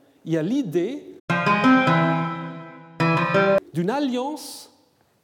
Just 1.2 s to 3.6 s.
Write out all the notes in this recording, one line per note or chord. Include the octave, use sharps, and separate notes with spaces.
F3
G#3
C4
E3
E3
F3
G3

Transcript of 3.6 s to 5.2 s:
d'une alliance,